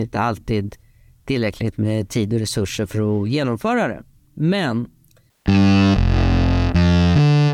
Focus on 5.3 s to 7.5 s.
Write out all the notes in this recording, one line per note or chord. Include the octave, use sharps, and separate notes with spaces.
G2
F1
F2
D3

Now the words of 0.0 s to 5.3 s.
inte alltid tillräckligt med tid och resurser för att genomföra det. Men